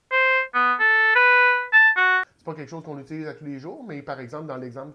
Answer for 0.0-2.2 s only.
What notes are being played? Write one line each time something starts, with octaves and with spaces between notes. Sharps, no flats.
C5
B3
A4
B4
A5
F#4